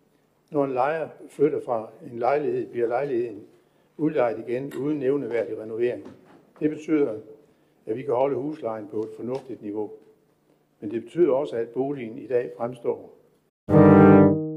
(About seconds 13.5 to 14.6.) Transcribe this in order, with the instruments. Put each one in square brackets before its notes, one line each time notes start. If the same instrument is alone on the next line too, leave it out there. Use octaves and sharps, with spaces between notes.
[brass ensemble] G2 D3 G3 [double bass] D#3